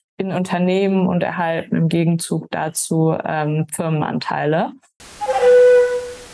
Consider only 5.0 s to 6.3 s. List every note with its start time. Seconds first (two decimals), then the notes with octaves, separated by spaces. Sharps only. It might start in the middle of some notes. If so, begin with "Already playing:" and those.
5.21 G#5
5.27 C5
5.34 G5
5.40 B4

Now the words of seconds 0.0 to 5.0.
in Unternehmen und erhalten im Gegenzug dazu ähm, Firmenanteile.